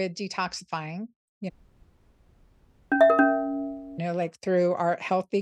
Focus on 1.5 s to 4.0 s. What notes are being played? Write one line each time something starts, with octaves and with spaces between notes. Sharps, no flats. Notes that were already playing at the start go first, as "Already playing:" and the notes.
C#4
E5
A#4
C#4